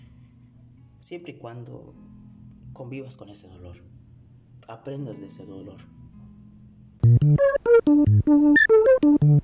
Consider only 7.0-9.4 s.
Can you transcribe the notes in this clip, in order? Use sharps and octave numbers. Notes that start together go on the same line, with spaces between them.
A#2
D3
C#5
A#4
D4
G#2
D4
A6
A4
C5
D4
D3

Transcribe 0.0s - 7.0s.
Siempre y cuando convivas con ese dolor aprendas de ese dolor.